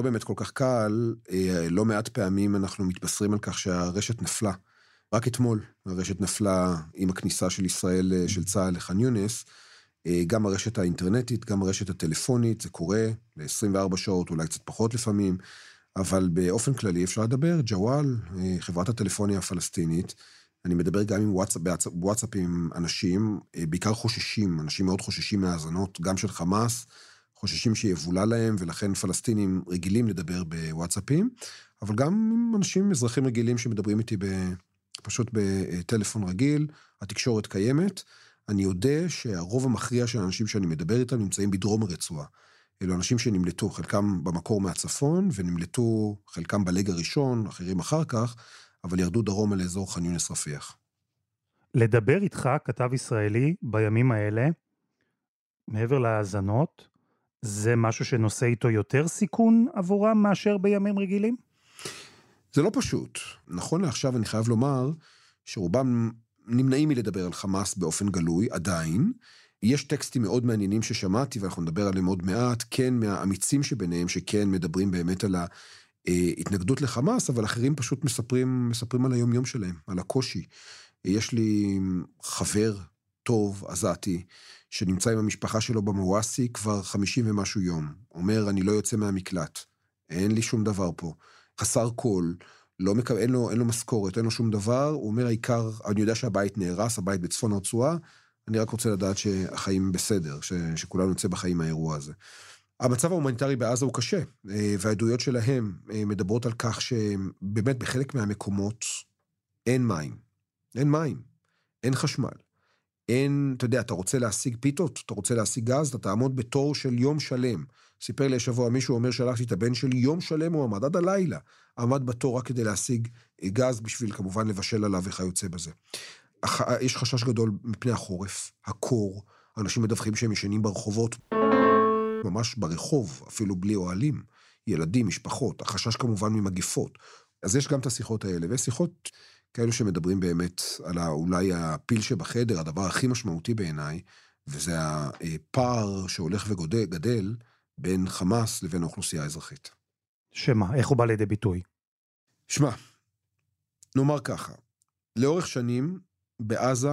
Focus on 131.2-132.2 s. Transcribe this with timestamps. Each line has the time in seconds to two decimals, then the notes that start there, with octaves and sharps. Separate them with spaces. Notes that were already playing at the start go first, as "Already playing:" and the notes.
131.32 A3
131.42 C#4
131.52 C4
131.61 A3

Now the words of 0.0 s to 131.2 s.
באמת כל כך קל, uh, לא מעט פעמים אנחנו מתבשרים על כך שהרשת נפלה. רק אתמול הרשת נפלה עם הכניסה של ישראל, אה, של צה"ל לח'אן יונס, אה, גם הרשת האינטרנטית, גם הרשת הטלפונית, זה קורה ל-24 שעות, אולי קצת פחות לפעמים, אבל באופן כללי אפשר לדבר, ג'וואל, אה, חברת הטלפוניה הפלסטינית, אני מדבר גם עם וואטסאפ, בוואטסאפ עם אנשים, בעיקר חוששים, אנשים מאוד חוששים מהאזנות, גם של חמאס, חוששים שיבולע להם, ולכן פלסטינים רגילים לדבר בוואטסאפים, אבל גם עם אנשים, אזרחים רגילים שמדברים איתי ב... פשוט בטלפון רגיל, התקשורת קיימת. אני יודע שהרוב המכריע של האנשים שאני מדבר איתם נמצאים בדרום הרצועה. אלו אנשים שנמלטו, חלקם במקור מהצפון, ונמלטו חלקם בלג הראשון, אחרים אחר כך, אבל ירדו דרומה לאזור ח'אן יונס רפיח. לדבר איתך, כתב ישראלי, בימים האלה, מעבר להאזנות, זה משהו שנושא איתו יותר סיכון עבורם מאשר בימים רגילים? זה לא פשוט. נכון לעכשיו אני חייב לומר שרובם נמנעים מלדבר על חמאס באופן גלוי, עדיין. יש טקסטים מאוד מעניינים ששמעתי, ואנחנו נדבר עליהם עוד מעט, כן מהאמיצים שביניהם, שכן מדברים באמת על ההתנגדות לחמאס, אבל אחרים פשוט מספרים, מספרים על היום-יום שלהם, על הקושי. יש לי חבר טוב, עזתי, שנמצא עם המשפחה שלו במוואסי כבר חמישים ומשהו יום. אומר, אני לא יוצא מהמקלט, אין לי שום דבר פה. חסר קול, לא מקבל, אין לו, אין לו משכורת, אין לו שום דבר, הוא אומר העיקר, אני יודע שהבית נהרס, הבית בצפון הרצועה, אני רק רוצה לדעת שהחיים בסדר, ש, שכולנו נצא בחיים מהאירוע הזה. המצב ההומניטרי בעזה הוא קשה, אה, והעדויות שלהם אה, מדברות על כך שבאמת בחלק מהמקומות אין מים. אין מים, אין חשמל. אין, אתה יודע, אתה רוצה להשיג פיתות, אתה רוצה להשיג גז, אתה תעמוד בתור של יום שלם. סיפר לי השבוע מישהו, אומר, שלחתי את הבן שלי, יום שלם הוא עמד, עד הלילה, עמד בתור רק כדי להשיג גז, בשביל כמובן לבשל עליו וכיוצא בזה. יש חשש גדול מפני החורף, הקור, אנשים מדווחים שהם ישנים ברחובות,